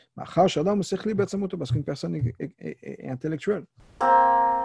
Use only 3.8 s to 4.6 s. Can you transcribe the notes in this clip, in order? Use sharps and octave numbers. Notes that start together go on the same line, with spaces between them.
A#3 C4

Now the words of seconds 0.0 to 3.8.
Parce qu'une personne est, intellectuelle.